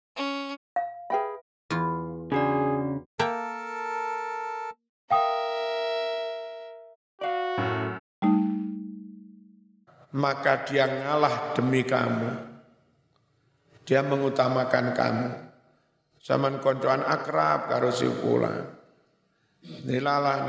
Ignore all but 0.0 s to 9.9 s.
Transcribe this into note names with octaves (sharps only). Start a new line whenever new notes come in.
C#4
F5
G#4 B4 E5 G5 B5
E2 F4
C#3 D4 F#4 G#4 D5
A#3 A4 A#4 E5 G5 A5
A#4 E5 F5 G5 D#6
F#4 D5 F5
F#2 A2
G3 A3 D#4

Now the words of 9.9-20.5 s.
maka dia ngalah demi kamu dia mengutamakan kamu. Zaman koncoan akrab karo si kula. Nilalah